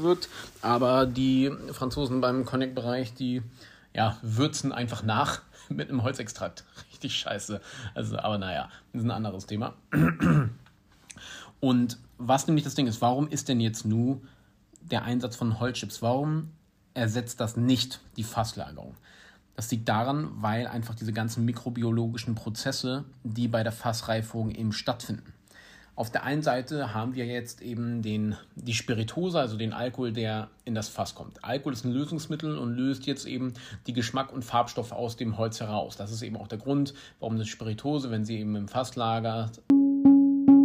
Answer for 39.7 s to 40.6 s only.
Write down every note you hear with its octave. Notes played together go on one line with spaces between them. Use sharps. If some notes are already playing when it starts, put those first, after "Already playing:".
Already playing: C#4
C#4
C#4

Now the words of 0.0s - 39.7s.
wirkt. Aber die Franzosen beim Cognac-Bereich, die ja, würzen einfach nach mit einem Holzextrakt. Richtig scheiße. Also, aber naja, das ist ein anderes Thema. Und was nämlich das Ding ist, warum ist denn jetzt nur der Einsatz von Holzchips? Warum ersetzt das nicht die Fasslagerung? Das liegt daran, weil einfach diese ganzen mikrobiologischen Prozesse, die bei der Fassreifung eben stattfinden. Auf der einen Seite haben wir jetzt eben den, die Spiritose, also den Alkohol, der in das Fass kommt. Alkohol ist ein Lösungsmittel und löst jetzt eben die Geschmack und Farbstoffe aus dem Holz heraus. Das ist eben auch der Grund, warum das Spiritose, wenn sie eben im Fass lagert,